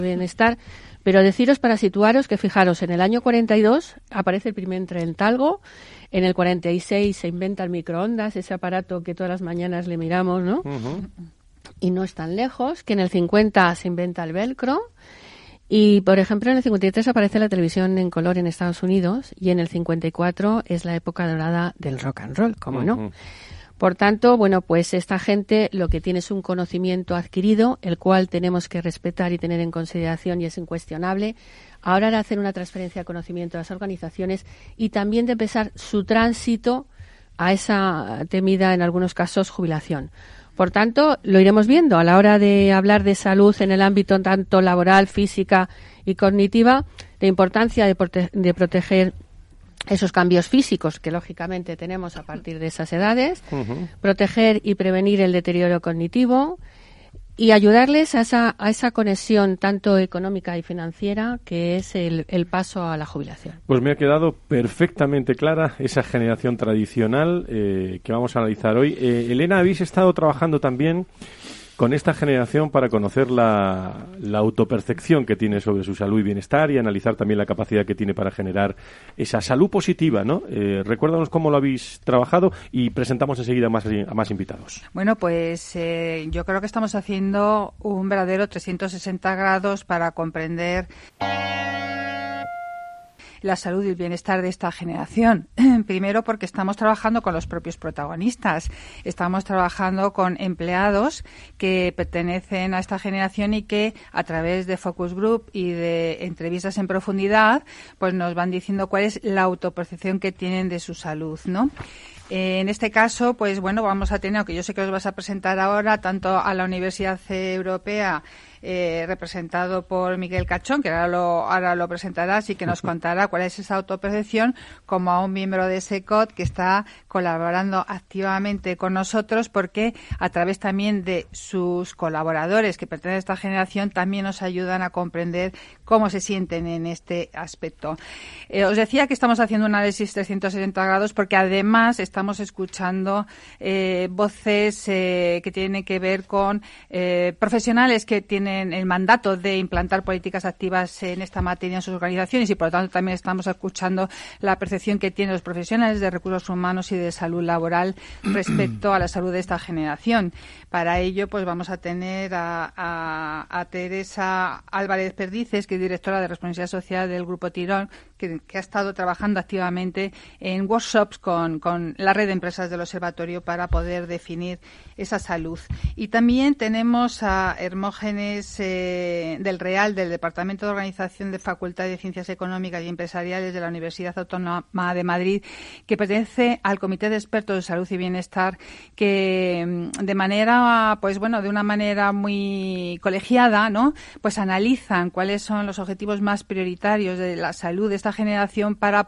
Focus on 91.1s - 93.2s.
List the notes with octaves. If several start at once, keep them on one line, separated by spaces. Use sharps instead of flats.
G2 C#4 F5